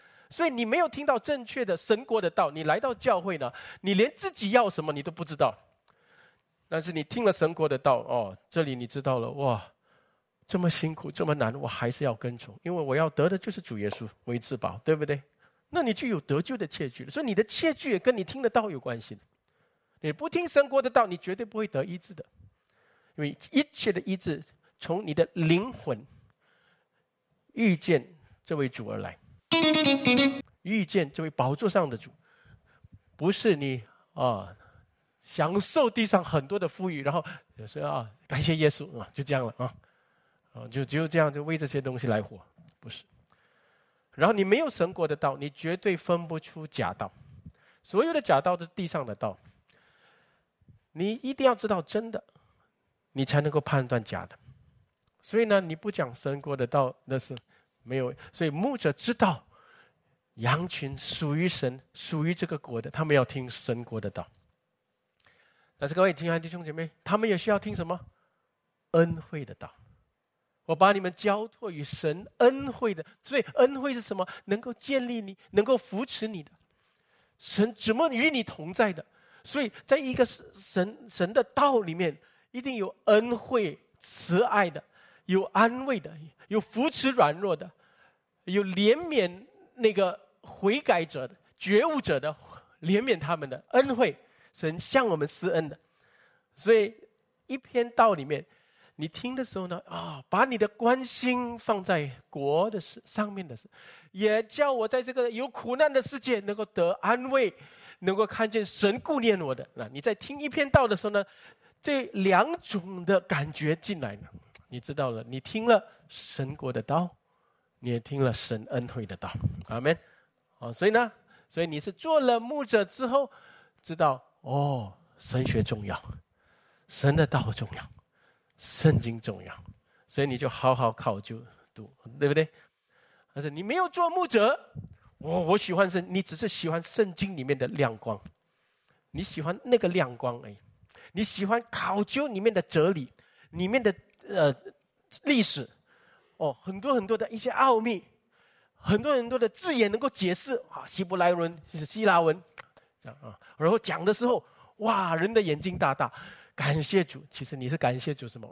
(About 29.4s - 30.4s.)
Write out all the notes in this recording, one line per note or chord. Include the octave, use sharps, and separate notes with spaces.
E4
D#4
D#4
C#4
B3
C#4